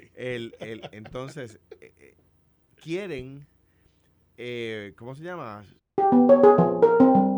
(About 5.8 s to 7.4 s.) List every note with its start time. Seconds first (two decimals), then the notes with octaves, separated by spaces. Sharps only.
5.98 G4
6.12 B3
6.29 C#5
6.43 G#4
6.58 F3
6.82 A#4
7.00 C4
7.15 G3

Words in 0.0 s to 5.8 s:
el, el- entonces, eh, eh, quieren, eh, ¿cómo se llama?